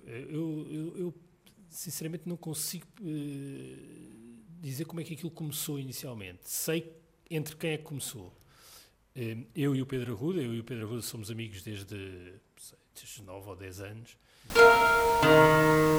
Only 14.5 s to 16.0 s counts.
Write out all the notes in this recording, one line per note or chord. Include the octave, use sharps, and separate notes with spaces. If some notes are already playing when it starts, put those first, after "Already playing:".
A#4 E5 F5
D#3